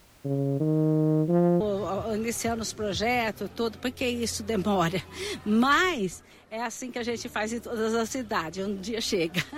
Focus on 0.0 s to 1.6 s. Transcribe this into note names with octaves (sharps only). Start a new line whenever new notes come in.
C#3
D#3
F3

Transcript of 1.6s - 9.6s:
iniciando os projetos, tudo, porque isso demora. Mas é assim que a gente faz em todas as cidades, um dia chega.